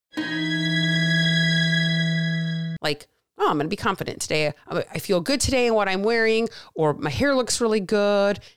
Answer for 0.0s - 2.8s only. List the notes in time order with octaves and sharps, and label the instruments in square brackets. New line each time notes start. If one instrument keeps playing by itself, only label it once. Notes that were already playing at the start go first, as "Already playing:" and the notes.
[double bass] E3 [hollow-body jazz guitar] D#4 [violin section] G#6 B6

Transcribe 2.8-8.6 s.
Like, oh, I'm going to be confident today. I feel good today in what I'm wearing, or my hair looks really good,